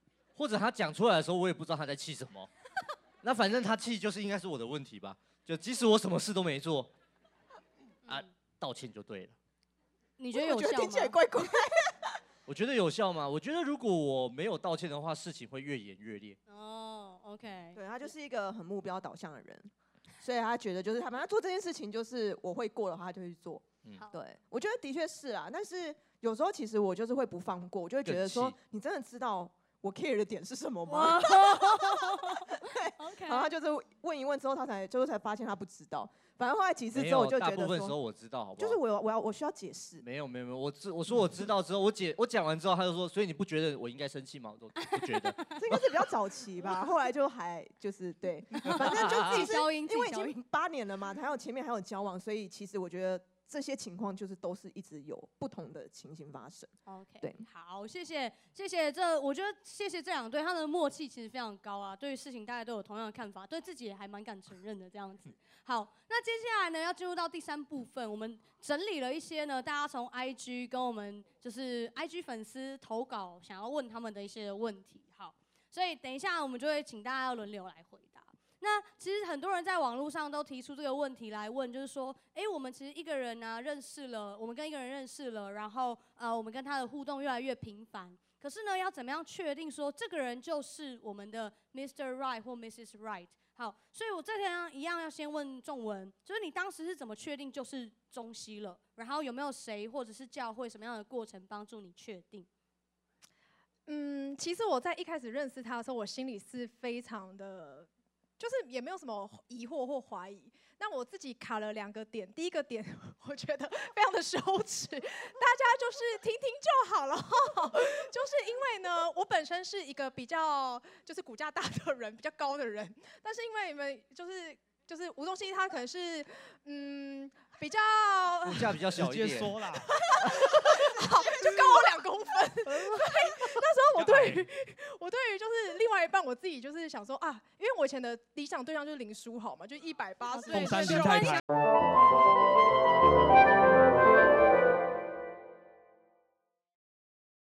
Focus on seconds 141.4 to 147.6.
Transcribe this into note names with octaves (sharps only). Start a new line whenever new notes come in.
D3 A5
A3
B5
F2
B3 C6
C3
C6
G3
C2 B5
A3 C6
C3 C6
F3 B5
D2 C6
F2 B5
C3 G5
G3 D5
F2 C5
C4 B4
B2 C5
A3
D5
C2
A2 G5
F3 B4